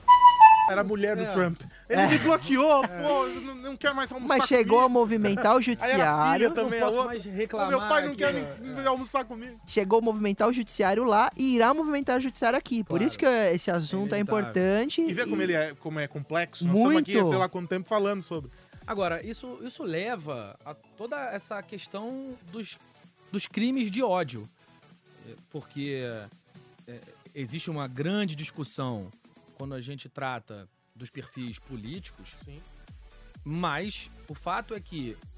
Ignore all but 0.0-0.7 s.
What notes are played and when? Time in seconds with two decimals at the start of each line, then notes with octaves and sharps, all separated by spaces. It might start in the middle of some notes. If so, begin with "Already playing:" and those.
0.08 B5
0.24 B5
0.40 A5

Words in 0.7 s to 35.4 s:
Ah, era a mulher do É. Trump. Ele me bloqueou, pô, eu não, não quero mais almoçar Mas chegou a comigo. movimentar o Aí era a filha judiciário. também, não a posso outra. mais reclamar. meu pai não aqui, quer me, me almoçar comigo. chegou a movimentar o judiciário lá e irá movimentar o judiciário aqui. Por Claro. isso que esse assunto é, inevitável. importante. E vê como ele é, como é complexo. Nós Muito. estamos aqui, sei lá quanto tempo, falando sobre. Agora, isso, isso leva a toda essa questão dos, dos crimes de ódio. É, Porque é, existe uma grande discussão quando a gente trata dos perfis políticos, Sim. mas o fato é que